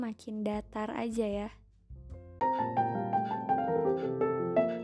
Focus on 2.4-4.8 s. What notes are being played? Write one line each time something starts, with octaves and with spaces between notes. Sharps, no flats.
C4 A#5
A#2 A5
A#2 G5
G3 F5
A3 G5
C4 A5
F2 G5
F5
E3 A#4
A4
C4 G4
C3 A4
C3 A4
F3
A#3 E5